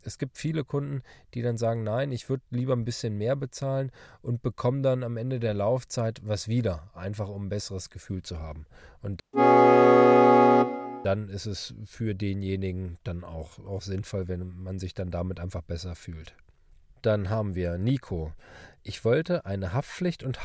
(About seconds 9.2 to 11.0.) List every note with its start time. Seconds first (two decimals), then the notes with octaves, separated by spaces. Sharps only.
9.36 B2 B3 C#4 G#4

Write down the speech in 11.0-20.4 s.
dann ist es für denjenigen dann auch, auch sinnvoll, wenn man sich dann damit einfach besser fühlt. Dann haben wir Nico. Ich wollte eine Haftpflicht und